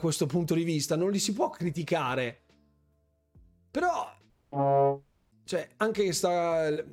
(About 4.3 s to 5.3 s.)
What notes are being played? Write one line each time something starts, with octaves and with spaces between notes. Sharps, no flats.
C#3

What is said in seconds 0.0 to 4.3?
questo punto di vista, non li si può criticare. Però,